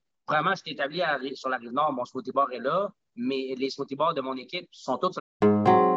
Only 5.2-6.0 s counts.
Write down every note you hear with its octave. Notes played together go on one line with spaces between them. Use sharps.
G#2
F#3 C4